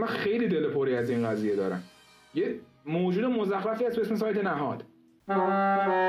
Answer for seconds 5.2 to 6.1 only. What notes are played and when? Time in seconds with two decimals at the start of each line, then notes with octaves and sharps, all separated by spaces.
5.29 G3
5.36 F#3
5.46 G3
5.77 G3
5.87 F#3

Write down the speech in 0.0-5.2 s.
من خیلی دل پری از این قضیه دارم. یه موجود مزخرفی به اسم سایت نهاد